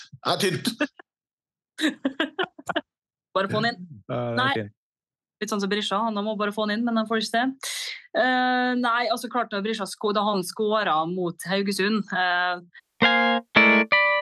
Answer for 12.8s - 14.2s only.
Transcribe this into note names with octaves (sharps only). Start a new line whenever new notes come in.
A#3 C5 F5 G#5
G#3 A3 E4 A#4 D5
D5 B5